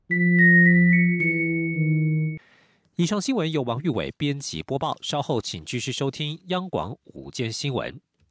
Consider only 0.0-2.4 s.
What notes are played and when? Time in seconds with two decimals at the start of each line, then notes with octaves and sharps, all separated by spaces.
0.11 F3 B6
0.39 A#6
0.66 B6
0.93 C#7
1.20 E3 C#7
1.75 D#3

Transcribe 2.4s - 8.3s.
以上新闻由王玉伟编辑播报，稍后请继续收听央广午间新闻。